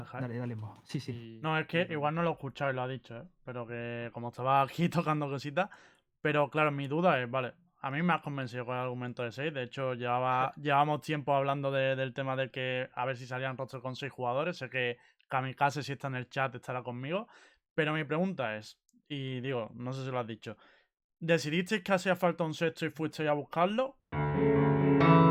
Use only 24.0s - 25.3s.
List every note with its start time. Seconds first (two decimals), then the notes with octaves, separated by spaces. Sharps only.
24.12 D2
24.33 C#3 F#3 A3
24.55 D2
24.79 C#3 F#3 A3
25.00 D2 E3